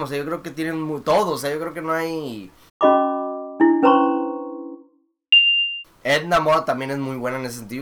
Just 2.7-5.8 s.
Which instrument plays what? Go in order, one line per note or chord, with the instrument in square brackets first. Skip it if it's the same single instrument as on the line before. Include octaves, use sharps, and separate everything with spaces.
[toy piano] C#4 F#4 D#5 B5 D6
D4 E4
C#4 B4 C5 A#5 C6 C#6
[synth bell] F7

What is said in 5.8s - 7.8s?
Edna Moda también es muy buena en ese sentido.